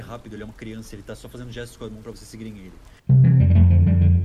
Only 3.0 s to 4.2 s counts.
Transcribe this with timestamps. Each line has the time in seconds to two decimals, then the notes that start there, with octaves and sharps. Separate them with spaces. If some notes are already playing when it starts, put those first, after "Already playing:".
3.09 C3 G3
3.24 C3 E3
3.40 F2 G3
3.50 G3
3.55 F2 A3
3.70 D3 F3
3.86 F2 G3
4.01 D3